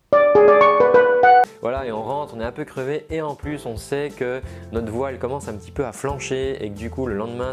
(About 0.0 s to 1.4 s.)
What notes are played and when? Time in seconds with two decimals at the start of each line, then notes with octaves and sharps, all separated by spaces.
0.13 D5
0.35 G#4
0.48 D5
0.61 C#6
0.80 B4
0.94 B4
1.23 F#5